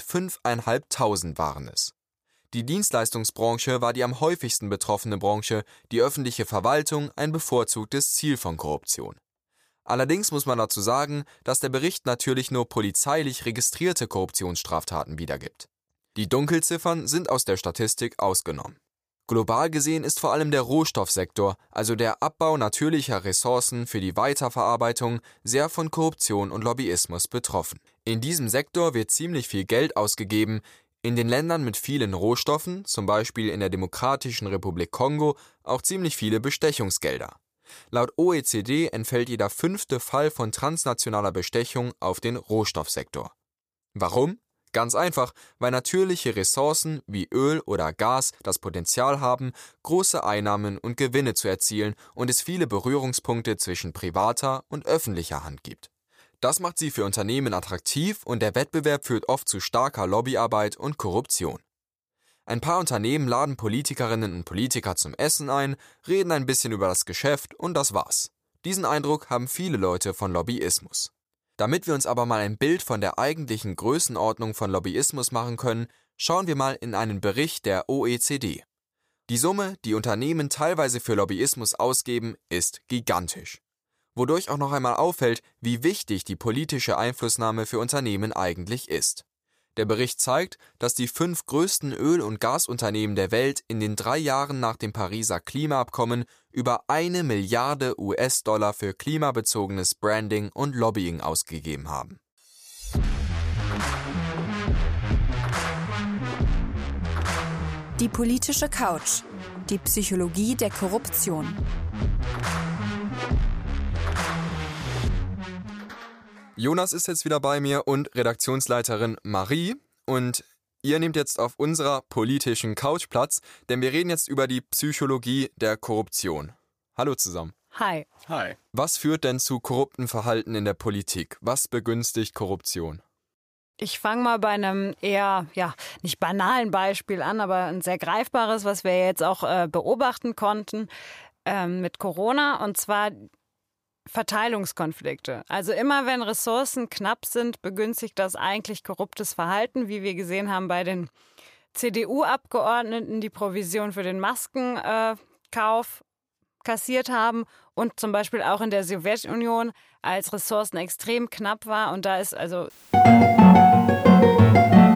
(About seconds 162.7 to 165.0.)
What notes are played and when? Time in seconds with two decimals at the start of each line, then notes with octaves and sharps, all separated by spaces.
162.94 F#5
163.05 A#2 F5
163.21 F5
163.38 F#3 A3 A5
163.55 F#5
163.72 A#2
163.88 C#5
164.05 F#3 A3 C5
164.22 A#4
164.38 A2 C#5
164.55 F5
164.72 F#3 A3 D#5